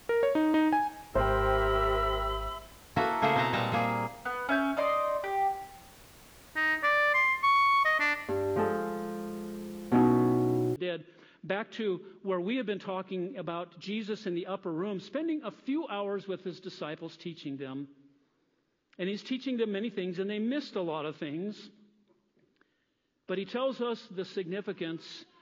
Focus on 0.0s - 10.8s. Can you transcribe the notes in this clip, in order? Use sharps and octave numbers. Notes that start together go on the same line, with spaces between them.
A#4
C#5
D#4
D#4
G#5
G#1 G4 A#4 C5 E5 G5 B5 E6
A#3 E4 F#4 A4 B4
C#3 A3 A#3 G#4 C5 F#5
B2 C4 B4 A5 A#5
A#2 G3 G#3 A5 A#5
G3 A#3 G#4
B3
C#4 E5 G6
D#4 D5 D#5 C6
G4
D#4
D5
C6
C#6
D#5
D4
G2
F3 G#3 A4
B2 F#3 C#4 D#4 E4 F#4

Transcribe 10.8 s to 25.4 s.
dead, back to where we have been talking about Jesus in the upper room, spending a few hours with his disciples teaching them. And he's teaching them many things, and they missed a lot of things. But he tells us the significance